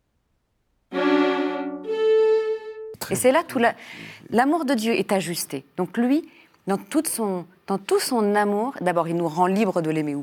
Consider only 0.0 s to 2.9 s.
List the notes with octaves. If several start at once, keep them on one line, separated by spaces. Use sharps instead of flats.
F#3 C#4 D4
A4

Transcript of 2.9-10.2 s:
Et c'est là tout l'amour de Dieu est ajusté. Donc lui, dans, toute son, dans tout son amour, d'abord il nous rend libre de l'aimer ou